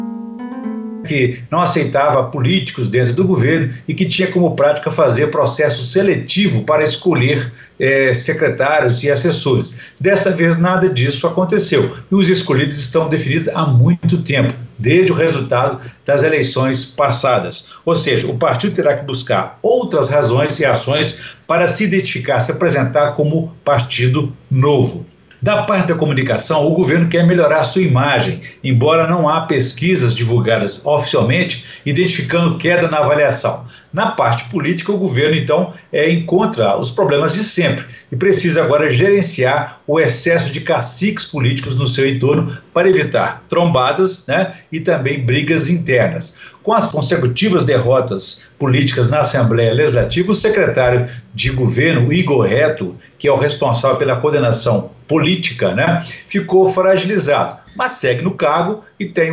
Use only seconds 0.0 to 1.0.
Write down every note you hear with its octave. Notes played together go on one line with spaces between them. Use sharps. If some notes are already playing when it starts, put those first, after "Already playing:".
Already playing: G#3 A#3
B3
C4
A3 B3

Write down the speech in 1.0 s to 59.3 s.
que não aceitava políticos dentro do governo e que tinha como prática fazer processo seletivo para escolher é, secretários e assessores. Dessa vez, nada disso aconteceu e os escolhidos estão definidos há muito tempo desde o resultado das eleições passadas. Ou seja, o partido terá que buscar outras razões e ações para se identificar, se apresentar como partido novo. Da parte da comunicação, o governo quer melhorar sua imagem, embora não há pesquisas divulgadas oficialmente identificando queda na avaliação. Na parte política, o governo então é, encontra os problemas de sempre e precisa agora gerenciar o excesso de caciques políticos no seu entorno para evitar trombadas né, e também brigas internas. Com as consecutivas derrotas políticas na Assembleia Legislativa, o secretário de governo, Igor Reto, que é o responsável pela coordenação política, né, ficou fragilizado, mas segue no cargo e tem